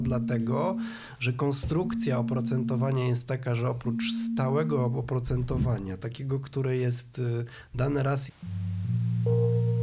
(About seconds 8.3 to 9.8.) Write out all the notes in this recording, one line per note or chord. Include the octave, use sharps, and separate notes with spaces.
G2 F3
A#2 F3
A#2 F3 A#4